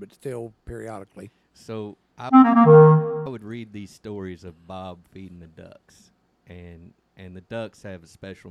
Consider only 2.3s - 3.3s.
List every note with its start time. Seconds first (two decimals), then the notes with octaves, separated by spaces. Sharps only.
2.32 C4
2.43 A#3
2.54 A#3
2.65 D#3